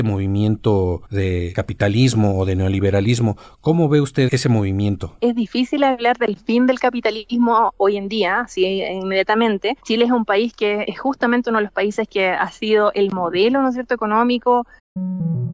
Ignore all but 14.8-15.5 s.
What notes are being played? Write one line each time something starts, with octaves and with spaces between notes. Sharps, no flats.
F#3
E3
B2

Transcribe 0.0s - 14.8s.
movimiento de capitalismo o de neoliberalismo. ¿Cómo ve usted ese movimiento? Es difícil hablar del fin del capitalismo hoy en día, así inmediatamente. Chile es un país que es justamente uno de los países que ha sido el modelo, ¿no es cierto?, económico,